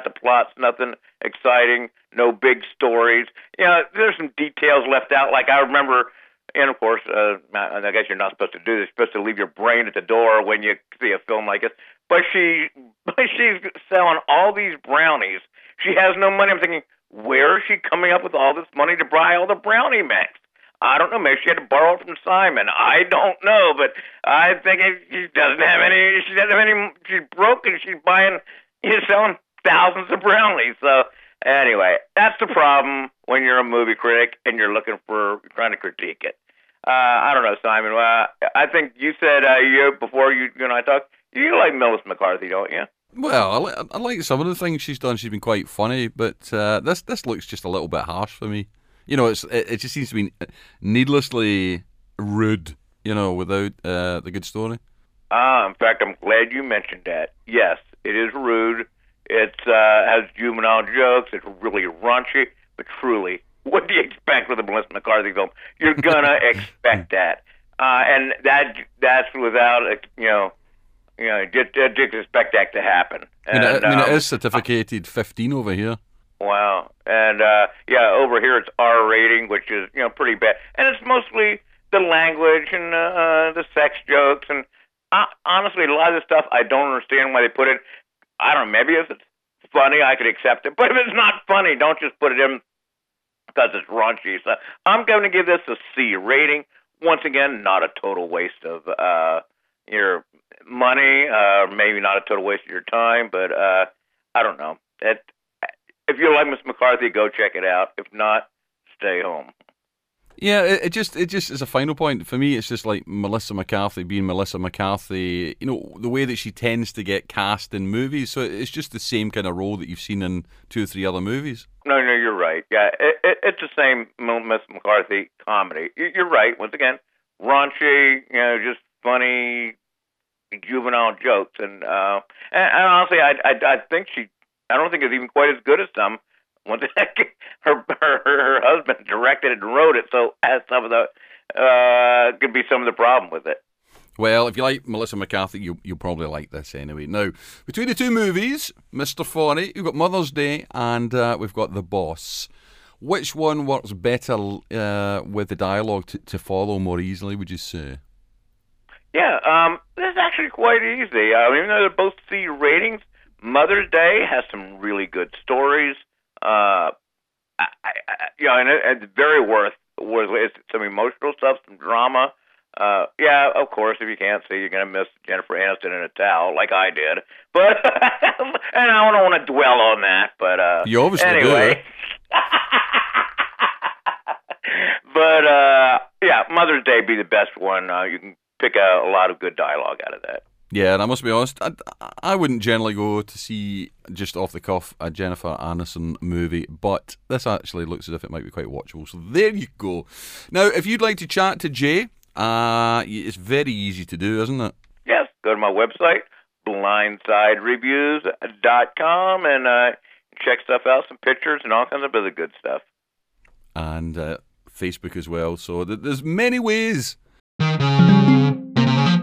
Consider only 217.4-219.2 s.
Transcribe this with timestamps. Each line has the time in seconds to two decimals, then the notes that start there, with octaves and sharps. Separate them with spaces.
217.60 D#3
217.80 C#3
217.99 F3
218.09 G3
218.28 C4
218.76 C3 A#3
218.87 C3
218.96 C#3
219.06 F3